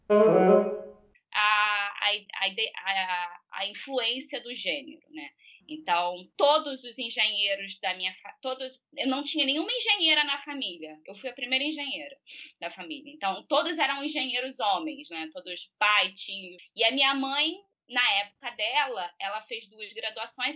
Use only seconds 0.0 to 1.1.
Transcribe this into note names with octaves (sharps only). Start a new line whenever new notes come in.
G#3
A3
E3
F#3
G#3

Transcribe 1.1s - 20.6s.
a, a, a, a, influência do gênero, né? Então, todos os engenheiros da minha todos eu não tinha nenhuma engenheira na família. Eu fui a primeira engenheira da família. Então, todos eram engenheiros homens, né? Todos pai, tio. E a minha mãe na época dela, ela fez duas graduações.